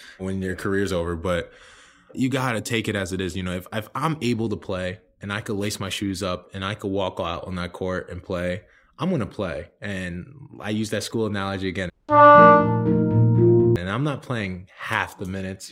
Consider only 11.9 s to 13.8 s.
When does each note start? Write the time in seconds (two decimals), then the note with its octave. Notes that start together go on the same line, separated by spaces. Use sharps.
12.11 A#2 D4
12.35 F3 A3 D#4 A#4
12.60 A#2
12.86 F3 A3 D#4 A#4
13.11 A#2
13.35 F3 A#3 F4
13.60 A#2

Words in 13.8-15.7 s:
And I'm not playing half the minutes.